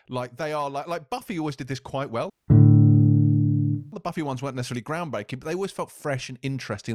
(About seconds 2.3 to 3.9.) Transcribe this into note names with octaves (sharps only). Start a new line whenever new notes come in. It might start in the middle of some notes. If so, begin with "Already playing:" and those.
A2 D3